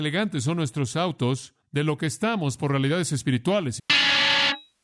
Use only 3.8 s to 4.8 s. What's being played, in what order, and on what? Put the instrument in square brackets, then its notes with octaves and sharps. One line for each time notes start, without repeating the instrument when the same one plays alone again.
[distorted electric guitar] C#4 D4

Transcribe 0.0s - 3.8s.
elegantes son nuestros autos de lo que estamos por realidades espirituales